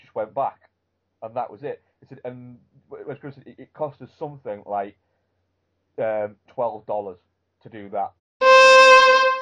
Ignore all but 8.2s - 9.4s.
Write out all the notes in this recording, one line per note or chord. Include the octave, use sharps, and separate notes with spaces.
C5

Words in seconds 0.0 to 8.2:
just went back, and that was it. He said, and Wes Craven said it, it cost us something like um, twelve dollars to do that